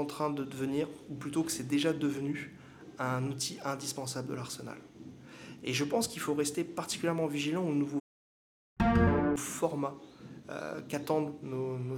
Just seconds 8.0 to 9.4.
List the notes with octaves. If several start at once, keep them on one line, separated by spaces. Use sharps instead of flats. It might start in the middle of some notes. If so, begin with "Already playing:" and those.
F#3 A#3
F2
D3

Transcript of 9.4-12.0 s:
formats euh, qu'attendent nos,